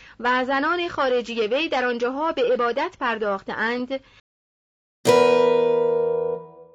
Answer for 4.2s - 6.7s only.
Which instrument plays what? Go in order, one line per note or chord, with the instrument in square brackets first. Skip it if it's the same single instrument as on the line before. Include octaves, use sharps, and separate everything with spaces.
[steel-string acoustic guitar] E2 A#4 B4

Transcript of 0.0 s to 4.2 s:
و زنان خارجی وی در آنجاها به عبادت پرداخته اند